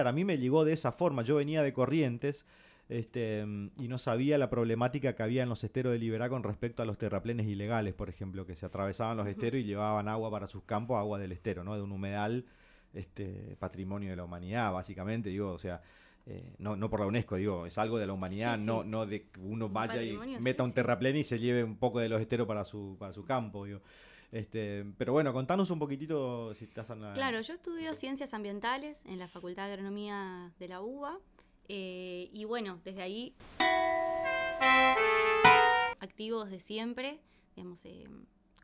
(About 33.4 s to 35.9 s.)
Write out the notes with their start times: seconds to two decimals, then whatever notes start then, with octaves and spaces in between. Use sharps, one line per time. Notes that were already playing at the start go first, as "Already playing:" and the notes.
33.60 E4 F#4
34.25 C5
34.61 C4 E5
34.96 A3 G#4 A4
35.44 A#4 B4 F#5 A#5 C6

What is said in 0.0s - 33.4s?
A mí me llegó de esa forma. Yo venía de Corrientes este, y no sabía la problemática que había en los esteros de Liberá con respecto a los terraplenes ilegales, por ejemplo, que se atravesaban los esteros y llevaban agua para sus campos, agua del estero, ¿no? De un humedal, este, patrimonio de la humanidad, básicamente, digo, o sea. Eh, no, no por la UNESCO, digo, es algo de la humanidad, No, no de que uno vaya y meta un terraplén y se lleve un poco de los esteros para su, para su campo. Digo. Este, pero bueno, contanos un poquitito si estás en la... Claro, yo estudio ciencias ambientales en la Facultad de Agronomía de la UBA. Eh, y bueno, desde ahí